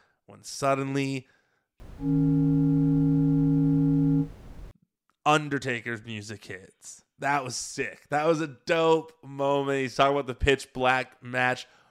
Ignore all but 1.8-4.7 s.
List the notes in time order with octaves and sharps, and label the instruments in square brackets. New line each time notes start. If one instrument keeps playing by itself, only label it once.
[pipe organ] D#3 C#4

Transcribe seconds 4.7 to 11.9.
Undertaker's music hits. That was sick. That was a dope moment. He's talking about the pitch black match.